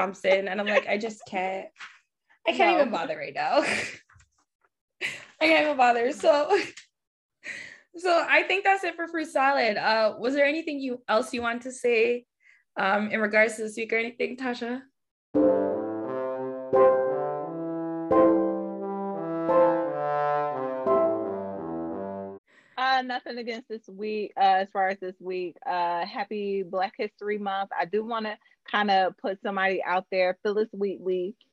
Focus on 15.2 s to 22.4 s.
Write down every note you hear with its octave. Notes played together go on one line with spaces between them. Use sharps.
G2 D4 A4 C5
A2
C3
C3
C3 G4 C5 G5 C6
D3
E3
G3 E4 A4 C5 G5 C6
G3
E3
C5 A5 C6
D3
C3
A2 G4 E5 C6
G2
E2
G2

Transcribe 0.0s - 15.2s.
Thompson, and I'm like, I just can't. I can't no. even bother right now. I can't even bother. So, so I think that's it for fruit salad. Uh, was there anything you else you want to say, um, in regards to this week or anything, Tasha?